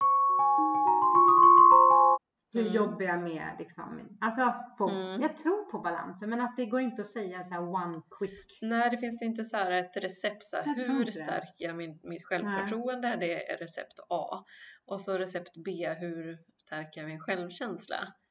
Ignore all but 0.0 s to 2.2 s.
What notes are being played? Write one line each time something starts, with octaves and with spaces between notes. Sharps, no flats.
C5 C#6
F#4
G#5
D#4
G#5
F#4 A#5
C6
F4 C#6
D#6
C6
F4 C#6
C6
C5 A#5
G#5
C5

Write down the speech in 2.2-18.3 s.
hur mm. jobbar jag med liksom, alltså få, mm. jag tror på balansen men att det går inte att säga så här one quick. Nej det finns inte så här ett recept så här, hur stärker jag min, mitt självförtroende? Nej. Det är recept A. Och så recept B, hur stärker jag min självkänsla?